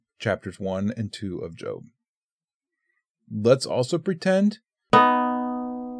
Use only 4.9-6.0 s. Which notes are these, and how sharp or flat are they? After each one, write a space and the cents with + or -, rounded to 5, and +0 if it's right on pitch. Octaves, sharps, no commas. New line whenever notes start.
B3 +10 D#4 +0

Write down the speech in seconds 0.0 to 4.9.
chapters 1 and 2 of Job. Let's also pretend